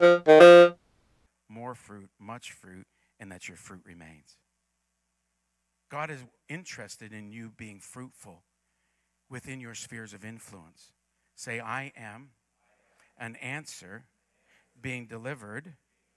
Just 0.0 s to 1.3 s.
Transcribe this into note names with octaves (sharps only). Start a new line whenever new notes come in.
F3
D#3
F3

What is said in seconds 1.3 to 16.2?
more fruit, much fruit, and that your fruit remains. God is interested in you being fruitful within your spheres of influence. Say, I am an answer being delivered.